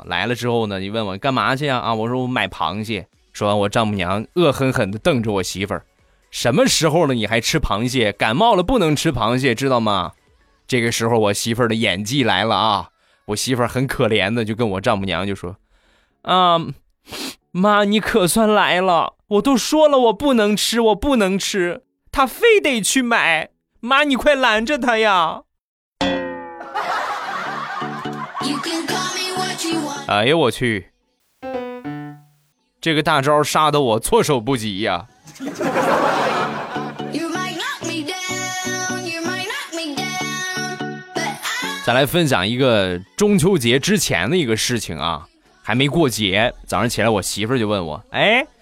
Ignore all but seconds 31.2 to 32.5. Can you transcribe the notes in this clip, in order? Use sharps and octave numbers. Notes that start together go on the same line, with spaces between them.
C4
B3
D3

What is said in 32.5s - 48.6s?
这个大招杀的我措手不及呀！再来分享一个中秋节之前的一个事情啊，还没过节，早上起来我媳妇就问我，哎，